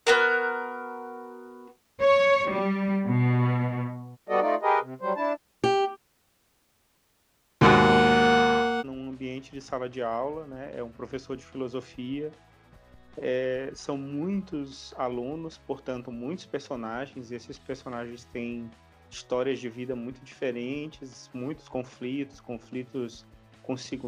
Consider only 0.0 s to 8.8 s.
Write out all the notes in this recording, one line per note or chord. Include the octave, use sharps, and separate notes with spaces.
B3 F#4 A#4
C#5
G3
B2
G3 B3 F#4 A4 D5 D#5
A3 D#4 F4 D5
G4 G#4 A#4 B4 D#5
C3
F#3 G3 C5
D4 E4 A5
G4
D#2 G#2 B2 A#3 F#5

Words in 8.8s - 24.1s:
num ambiente de sala de aula, né? É um professor de filosofia É, são muitos alunos, portanto, muitos personagens, e esses personagens têm histórias de vida muito diferentes, muitos conflitos, conflitos consigo